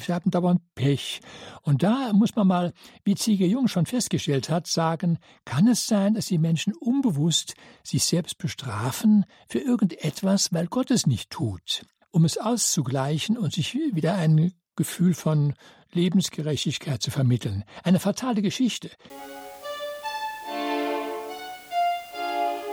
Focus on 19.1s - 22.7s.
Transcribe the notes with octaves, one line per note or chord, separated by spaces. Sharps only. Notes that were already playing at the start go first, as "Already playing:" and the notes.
Already playing: C#4 G#4
F#5
D5
A5
A3 D4 F4 A4 A5
F#5
F5
D4 F4 G#4 F5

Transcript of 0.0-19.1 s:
sie haben dauernd Pech. Und da muss man mal, wie Ziege Jung schon festgestellt hat, sagen, kann es sein, dass die Menschen unbewusst sich selbst bestrafen für irgendetwas, weil Gott es nicht tut, um es auszugleichen und sich wieder ein Gefühl von Lebensgerechtigkeit zu vermitteln. Eine fatale Geschichte,